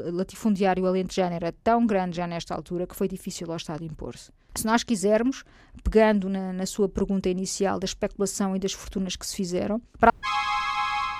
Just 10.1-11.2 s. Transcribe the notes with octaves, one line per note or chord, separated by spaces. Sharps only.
G#5 C6 C#6 D#6 E6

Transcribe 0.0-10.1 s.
latifundiário alentejano era tão grande já nesta altura que foi difícil ao Estado impor-se. Se nós quisermos, pegando na, na, sua pergunta inicial da especulação e das fortunas que se fizeram, para